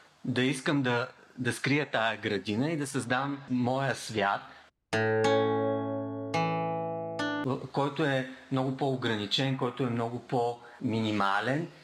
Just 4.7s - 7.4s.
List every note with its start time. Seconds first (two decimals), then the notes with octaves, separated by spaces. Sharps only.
4.93 A2
5.24 C#4
6.34 E3
7.19 D4